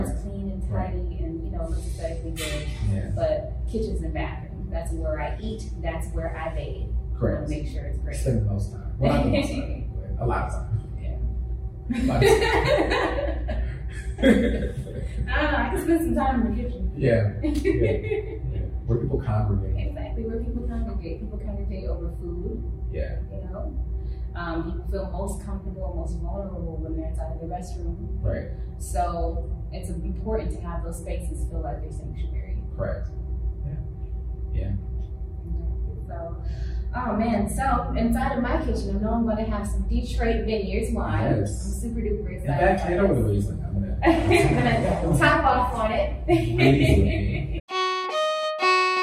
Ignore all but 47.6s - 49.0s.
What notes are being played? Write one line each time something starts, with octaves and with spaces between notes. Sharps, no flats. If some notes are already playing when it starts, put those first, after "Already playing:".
F#4
D#5
F#4